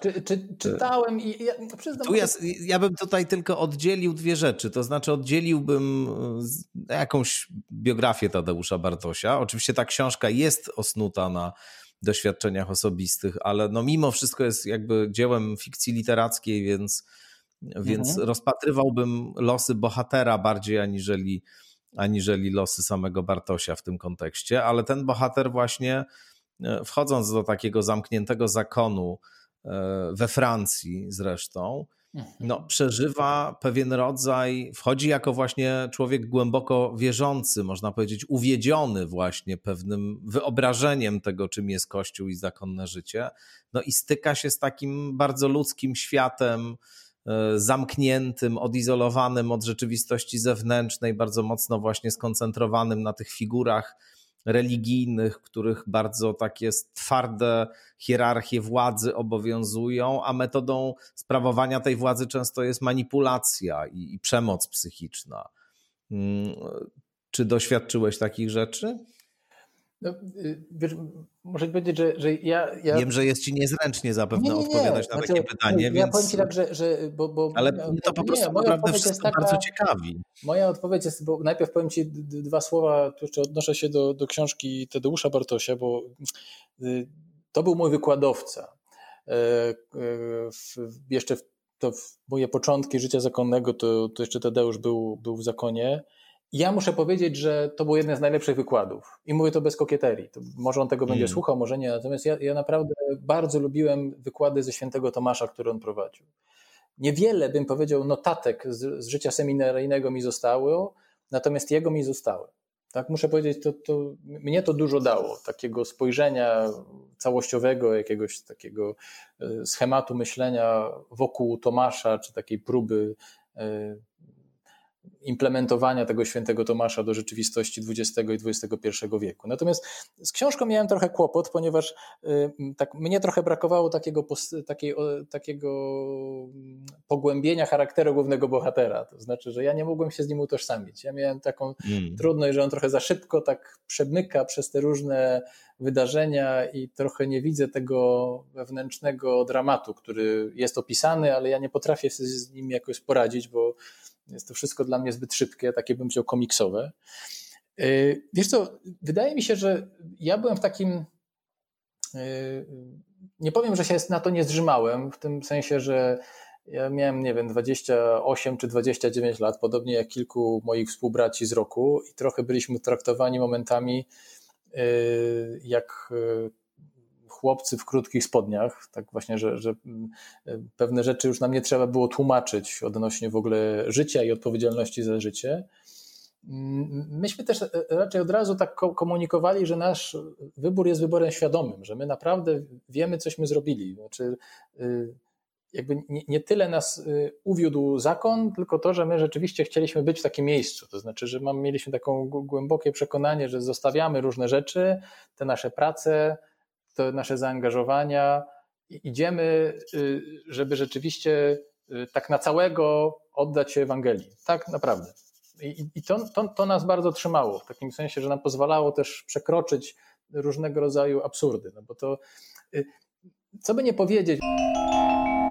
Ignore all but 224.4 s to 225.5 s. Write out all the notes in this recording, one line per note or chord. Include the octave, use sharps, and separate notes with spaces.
C4 D#5 F5
C4 E5 F#5
E4 F#5 G#5
A5
C4 F#5 G#5
C4
A3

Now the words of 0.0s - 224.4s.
czy, czy, czytałem i ja, przyznam, tu ja, ja bym tutaj tylko oddzielił dwie rzeczy. To znaczy oddzieliłbym y, jakąś biografię Tadeusza Bartosia. Oczywiście ta książka jest osnuta na doświadczeniach osobistych, ale no mimo wszystko jest jakby dziełem fikcji literackiej, więc, więc mhm. rozpatrywałbym losy bohatera bardziej aniżeli aniżeli losy samego Bartosia w tym kontekście, ale ten bohater właśnie e, wchodząc do takiego zamkniętego zakonu e, we Francji zresztą, mhm. no, przeżywa pewien rodzaj, wchodzi jako właśnie człowiek głęboko wierzący, można powiedzieć, uwiedziony właśnie pewnym wyobrażeniem tego, czym jest Kościół i zakonne życie, no i styka się z takim bardzo ludzkim światem, zamkniętym, odizolowanym od rzeczywistości zewnętrznej, bardzo mocno właśnie skoncentrowanym na tych figurach religijnych, których bardzo takie twarde hierarchie władzy obowiązują, a metodą sprawowania tej władzy często jest manipulacja i, i przemoc psychiczna. Mm, czy doświadczyłeś takich rzeczy? No, y, wiesz, muszę powiedzieć, że, że ja, ja... Wiem, że jest ci niezręcznie zapewne nie, nie, nie. odpowiadać na znaczy, takie pytanie, ja więc... powiem ci tak, że... że bo, bo, Ale mnie to po prostu nie, naprawdę wszystko taka, bardzo ciekawi. Moja odpowiedź jest, bo najpierw powiem ci dwa słowa, tu jeszcze odnoszę się do, do książki Tadeusza Bartosia, bo y, to był mój wykładowca. E, e, jeszcze to w moje początki życia zakonnego, to, to jeszcze Tadeusz był, był w zakonie ja muszę powiedzieć, że to był jeden z najlepszych wykładów. I mówię to bez kokieterii. To może on tego będzie hmm. słuchał, może nie. Natomiast ja, ja naprawdę bardzo lubiłem wykłady ze świętego Tomasza, które on prowadził. Niewiele, bym powiedział, notatek z, z życia seminaryjnego mi zostało, natomiast jego mi zostały. Tak, muszę powiedzieć, to, to mnie to dużo dało, takiego spojrzenia całościowego, jakiegoś takiego e, schematu myślenia wokół Tomasza, czy takiej próby e, implementowania tego świętego Tomasza do rzeczywistości XX i XXI wieku. Natomiast z książką miałem trochę kłopot, ponieważ y, tak, mnie trochę brakowało takiego, takiej, takiego pogłębienia charakteru głównego bohatera. To znaczy, że ja nie mogłem się z nim utożsamić. Ja miałem taką hmm. trudność, że on trochę za szybko tak przemyka przez te różne wydarzenia i trochę nie widzę tego wewnętrznego dramatu, który jest opisany, ale ja nie potrafię sobie z nim jakoś poradzić, bo jest to wszystko dla mnie zbyt szybkie, takie bym chciał komiksowe. Y, wiesz co, wydaje mi się, że ja byłem w takim. Y, nie powiem, że się na to nie zrzymałem, w tym sensie, że ja miałem, nie wiem, 28 czy 29 lat, podobnie jak kilku moich współbraci z roku, i trochę byliśmy traktowani momentami y, jak chłopcy w krótkich spodniach, tak właśnie, że, że mm, pewne rzeczy już nam nie trzeba było tłumaczyć odnośnie w ogóle życia i odpowiedzialności za życie. Mm, myśmy też raczej od razu tak komunikowali, że nasz wybór jest wyborem świadomym, że my naprawdę wiemy, cośmy zrobili. Znaczy, y, jakby nie, nie, tyle nas y, uwiódł zakon, tylko to, że my rzeczywiście chcieliśmy być w takim miejscu. To znaczy, że mam, mieliśmy taką głębokie przekonanie, że zostawiamy różne rzeczy, te nasze prace, te nasze zaangażowania, idziemy, y, żeby rzeczywiście y, tak na całego oddać się Ewangelii. Tak naprawdę. I, i to, to, to nas bardzo trzymało, w takim sensie, że nam pozwalało też przekroczyć różnego rodzaju absurdy. No bo to co by nie powiedzieć,